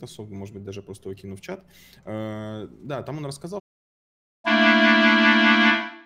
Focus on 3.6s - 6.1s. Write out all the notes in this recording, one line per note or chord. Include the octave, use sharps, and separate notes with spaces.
A3 A#3 D4 E4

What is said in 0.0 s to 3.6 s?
особо, может быть, даже просто выкину в чат. Э, да, там он рассказал,